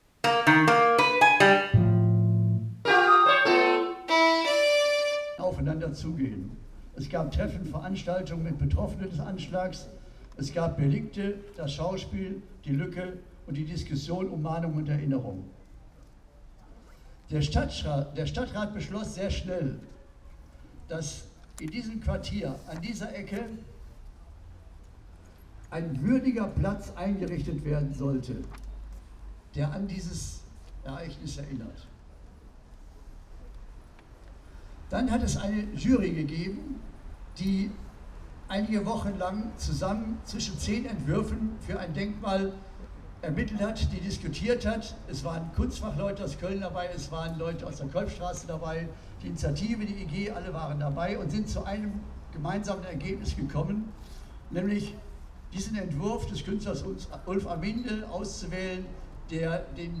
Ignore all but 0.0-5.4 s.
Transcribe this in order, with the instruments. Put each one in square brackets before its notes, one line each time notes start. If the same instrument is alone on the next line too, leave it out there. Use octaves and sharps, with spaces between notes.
[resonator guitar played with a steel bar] A#3
D#3
A#3
B4
G#5
G3
[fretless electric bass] A2 F3
[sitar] F4 G4 A#4
[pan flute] D#6
[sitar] C5 C#5
[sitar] A3 B3 A4 [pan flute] F4
[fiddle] E4
D5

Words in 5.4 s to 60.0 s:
Aufeinanderzugehen. Es gab Treffen, Veranstaltungen mit Betroffenen des Anschlags. Es gab Belikte, das Schauspiel, die Lücke und die Diskussion um Mahnung und Erinnerung. Der Stadtrat, der Stadtrat beschloss sehr schnell, dass in diesem Quartier, an dieser Ecke, ein würdiger Platz eingerichtet werden sollte, der an dieses Ereignis erinnert. Dann hat es eine Jury gegeben, die einige Wochen lang zusammen zwischen zehn Entwürfen für ein Denkmal ermittelt hat, die diskutiert hat. Es waren Kunstfachleute aus Köln dabei, es waren Leute aus der Kolbstraße dabei, die Initiative, die IG, alle waren dabei und sind zu einem gemeinsamen Ergebnis gekommen, nämlich diesen Entwurf des Künstlers Ulf Amindel auszuwählen, der den